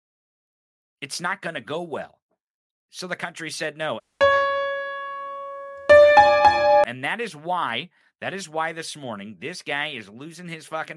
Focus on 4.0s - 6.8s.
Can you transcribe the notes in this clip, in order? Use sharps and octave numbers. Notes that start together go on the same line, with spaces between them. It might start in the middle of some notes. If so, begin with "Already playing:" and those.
C#5
D5
G#5
G#5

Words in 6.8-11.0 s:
And that is why, that is why this morning, this guy is losing his fucking